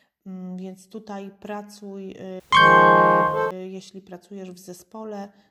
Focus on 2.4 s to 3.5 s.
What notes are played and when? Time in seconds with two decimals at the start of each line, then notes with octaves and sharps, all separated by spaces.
2.52 D#3 F3 G#3 C6 C#6 G6
3.32 A4 C5